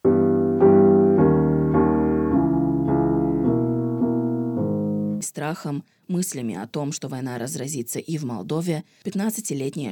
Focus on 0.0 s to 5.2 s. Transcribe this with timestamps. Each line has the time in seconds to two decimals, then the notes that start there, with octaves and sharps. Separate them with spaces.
0.05 G2 E3 G3 B3 G4
0.60 G2 E3 G3 B3 G4
1.18 D#2 D#3 G3 C#4
1.74 D#2 D#3 G3 C#4
2.30 C#2 C#3 E3
2.87 C#2 C#3 E3
3.44 B2 A#3 E4
4.00 B2 A#3 E4
4.56 G#2 D#3 G#3